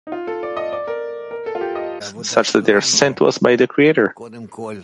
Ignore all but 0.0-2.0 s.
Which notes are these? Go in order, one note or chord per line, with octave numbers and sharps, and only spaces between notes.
D#4
F4
A4
D5
D#5
D5
A#4
A#4
A4
F4
G4
D#5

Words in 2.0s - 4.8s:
such that they are sent to us by the Creator.